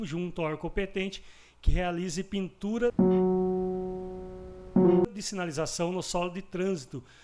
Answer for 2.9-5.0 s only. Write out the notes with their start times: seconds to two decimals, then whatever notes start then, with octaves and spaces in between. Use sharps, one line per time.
2.99 F#3
4.76 F#3
4.84 F3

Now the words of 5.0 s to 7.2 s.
de sinalização no solo de trânsito,